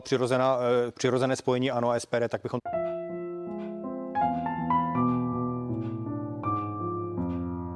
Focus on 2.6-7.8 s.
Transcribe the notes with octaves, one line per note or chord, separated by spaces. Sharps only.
F5
F3 E5
F3
G#3
C4
G#5
E2 F5
A5
E2
B5
B2 D6
B2
A2
D4
G#2 D6
F3
F2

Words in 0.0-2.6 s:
přirozená, uh, přirozené spojení ANO a SPD, tak bychom